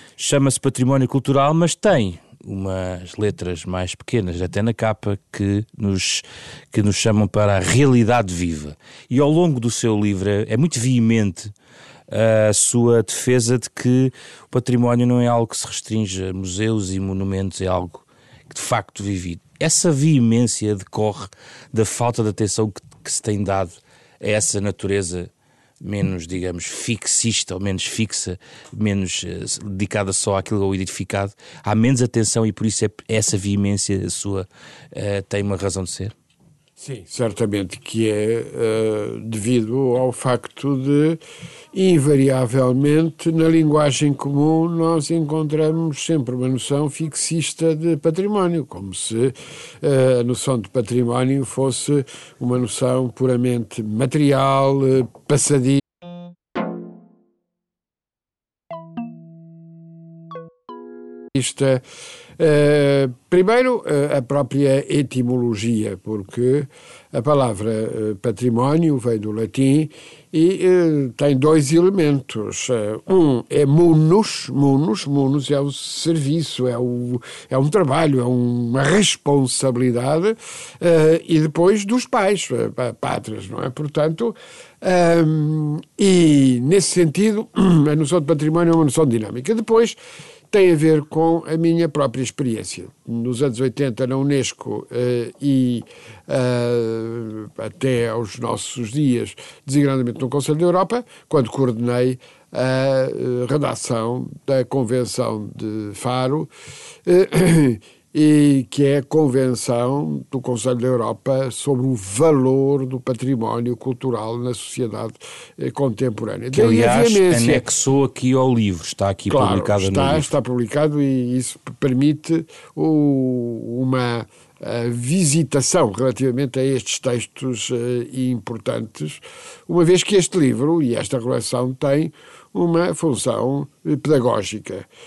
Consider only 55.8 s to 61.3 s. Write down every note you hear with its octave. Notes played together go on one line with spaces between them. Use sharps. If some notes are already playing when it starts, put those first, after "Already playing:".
F3
F3 G#3 A3 B3 C#4 F4
E3 E5 B5
A#3 E7
B4 C#6
B3 F4 G#4 B5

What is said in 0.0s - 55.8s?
chama-se Património Cultural, mas tem umas letras mais pequenas, até na capa, que nos, que nos chamam para a realidade viva. E ao longo do seu livro é, é muito veemente a sua defesa de que o património não é algo que se restringe a museus e monumentos, é algo que de facto vive. Essa veemência decorre da falta de atenção que que se tem dado a essa natureza menos, digamos, fixista ou menos fixa, menos uh, dedicada só àquilo ao edificado, há menos atenção e por isso é, essa veemência sua uh, tem uma razão de ser? Sim, certamente que é uh, devido ao facto de, invariavelmente, na linguagem comum, nós encontramos sempre uma noção fixista de património, como se uh, a noção de património fosse uma noção puramente material,